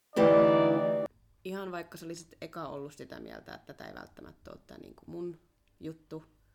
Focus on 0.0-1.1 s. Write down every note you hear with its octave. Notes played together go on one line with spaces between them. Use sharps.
D2 E3 D#4 G4 D5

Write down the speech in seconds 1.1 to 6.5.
ihan vaikka sä olisit eka ollut sitä mieltä, että tätä ei välttämättä ole tämä niin kuin mun juttu,